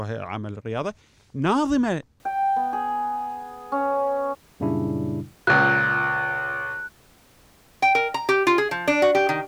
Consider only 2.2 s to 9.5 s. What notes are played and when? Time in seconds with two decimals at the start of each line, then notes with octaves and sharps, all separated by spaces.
2.25 G5
2.56 B3
2.73 G#4
3.72 C#4
4.60 F#2 A#2 C#3 G3 D4 E4
5.47 C#2 A#2 F#6
7.82 G5
7.95 A#4
8.14 A#5
8.29 G4
8.47 F4
8.58 G#4
8.71 F3
8.88 D4
9.02 F#4
9.15 G4
9.29 D#3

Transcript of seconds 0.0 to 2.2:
هيئة العامة للرياضة ناظمة